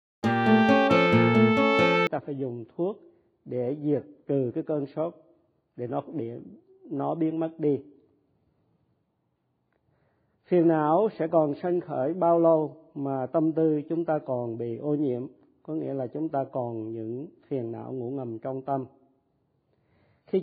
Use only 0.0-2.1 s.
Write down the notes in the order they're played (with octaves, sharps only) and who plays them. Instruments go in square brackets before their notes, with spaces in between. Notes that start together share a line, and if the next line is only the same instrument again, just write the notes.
[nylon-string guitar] A#2 [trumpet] G4
[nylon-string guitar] A3
C#4
[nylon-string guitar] F3 [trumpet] A4
[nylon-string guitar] A#2
A3
C#4
F3